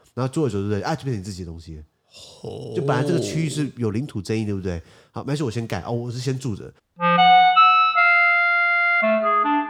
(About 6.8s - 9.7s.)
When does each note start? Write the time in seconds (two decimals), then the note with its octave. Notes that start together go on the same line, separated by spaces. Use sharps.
6.99 F3
7.18 F#5
7.56 E6
7.97 F5
9.03 A3
9.23 G#4
9.45 D4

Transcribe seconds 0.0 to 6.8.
然后住了久对不对？啊，就变成你自己的东西。就本来这个区域是有领土争议，对不对？好，没事，我先盖哦，我是先住着。